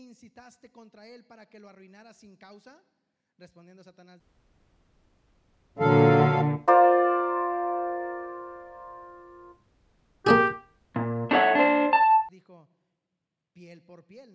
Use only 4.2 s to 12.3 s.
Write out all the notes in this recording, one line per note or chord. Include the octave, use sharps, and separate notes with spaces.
A#2 D3 F#3 A4 F5
F4 A#4 C5 D5
A#3 D4 G4 G#4
A#2
D4 D#4 A4 C#5 E5 F#5
D4 C5
A5